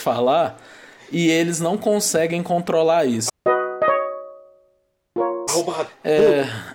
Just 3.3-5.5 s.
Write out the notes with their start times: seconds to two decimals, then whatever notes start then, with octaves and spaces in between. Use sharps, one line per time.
3.46 F#4 B4 D#5
3.82 D#5
3.88 C#5
5.16 F4 A#4 C#5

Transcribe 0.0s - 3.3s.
falar e eles não conseguem controlar isso.